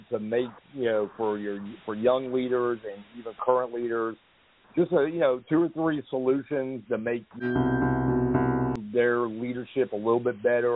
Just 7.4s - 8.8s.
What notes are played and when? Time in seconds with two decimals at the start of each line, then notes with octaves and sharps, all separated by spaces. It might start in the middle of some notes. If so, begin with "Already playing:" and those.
Already playing: B2 G6
7.55 C2
7.81 C2
8.08 B2
8.34 C2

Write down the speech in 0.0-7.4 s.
to make you know for your for young leaders and even current leaders just a, you know two or three solutions to make